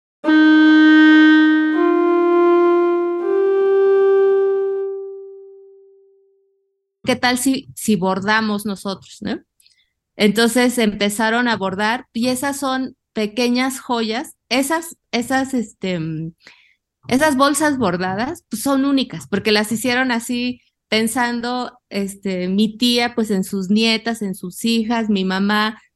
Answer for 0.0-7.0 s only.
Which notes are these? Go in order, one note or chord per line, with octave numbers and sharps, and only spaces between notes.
D#4
F4
G4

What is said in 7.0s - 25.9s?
¿qué tal si, si bordamos nosotros? ¿no? Entonces empezaron a bordar y esas son pequeñas joyas, esas, esas, este, esas bolsas bordadas pues son únicas porque las hicieron así pensando, este, mi tía pues en sus nietas, en sus hijas, mi mamá